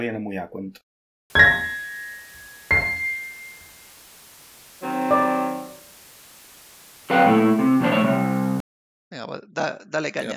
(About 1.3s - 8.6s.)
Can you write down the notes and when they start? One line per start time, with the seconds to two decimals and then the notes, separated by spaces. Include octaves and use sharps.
1.35 G#6 A#6
2.71 C7
4.82 D#3 F#3 C4
5.11 D5
7.10 F#3 C4 A#4 B4 F5 G5
7.25 A#2 A3 E4
7.59 C3
7.80 F2 B2 D#3 D4 C5
7.92 A3 C#5 E5
8.03 C3 G3